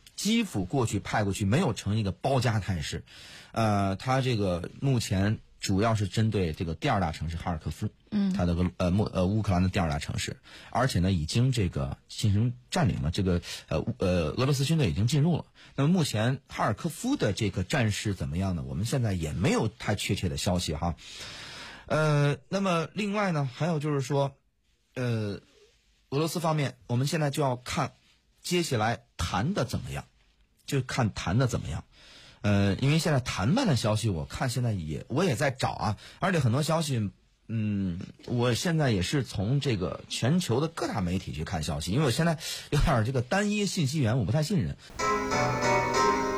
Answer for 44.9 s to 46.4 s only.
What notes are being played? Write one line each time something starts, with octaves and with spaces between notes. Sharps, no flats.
G#3 C4 E4
B2 F#3 A3 D4
G3 B3 D#4 F#4
G#3 C4 D#4 G4 C5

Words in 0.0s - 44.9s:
基辅过去派过去没有成一个包夹态势，呃，他这个目前。主要是针对这个第二大城市哈尔科夫，嗯，它的个呃莫呃乌克兰的第二大城市，而且呢已经这个进行占领了，这个呃呃俄罗斯军队已经进入了。那么目前哈尔科夫的这个战事怎么样呢？我们现在也没有太确切的消息哈。呃，那么另外呢，还有就是说，呃，俄罗斯方面，我们现在就要看接下来谈的怎么样，就看谈的怎么样。呃，因为现在谈判的消息，我看现在也我也在找啊，而且很多消息。嗯，我现在也是从这个全球的各大媒体去看消息，因为我现在有点这个单一信息源，我不太信任。